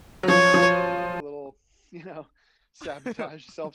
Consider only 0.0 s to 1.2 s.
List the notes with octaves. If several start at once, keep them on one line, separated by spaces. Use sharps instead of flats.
F#3
F3 C#5
F3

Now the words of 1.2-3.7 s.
little you know sabotage, self